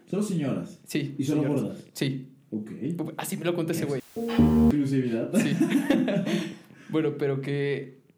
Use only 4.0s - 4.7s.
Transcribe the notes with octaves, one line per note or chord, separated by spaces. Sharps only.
A#3
D#2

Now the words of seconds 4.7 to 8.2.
Exclusividad. Sí. bueno, pero que